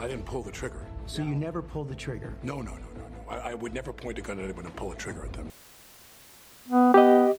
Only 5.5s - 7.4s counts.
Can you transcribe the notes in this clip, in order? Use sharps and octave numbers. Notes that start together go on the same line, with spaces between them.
B3
B3 G4 D#5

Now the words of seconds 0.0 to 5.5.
I didn't pull the trigger. So you never pulled the trigger? No, no, no, no, no. I, I would never point a gun at anyone and pull a trigger at them.